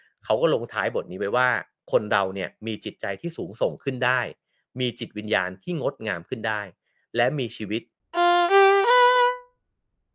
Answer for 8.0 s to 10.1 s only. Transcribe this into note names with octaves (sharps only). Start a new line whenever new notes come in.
F4
G4
B4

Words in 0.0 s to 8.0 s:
เขาก็ลงท้ายบทนี้ไว้ว่าคนเราเนี่ยมีจิตใจที่สูงส่งขึ้นได้มีจิตวิญญาณที่งดงามขึ้นได้และมีชีวิต